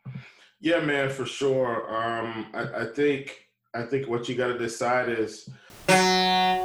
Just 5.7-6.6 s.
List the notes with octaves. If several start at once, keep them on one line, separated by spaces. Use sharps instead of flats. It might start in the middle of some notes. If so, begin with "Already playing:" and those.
F#3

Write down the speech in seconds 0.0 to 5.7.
Yeah, man, for sure. Um, I, I think I think what you got to decide is–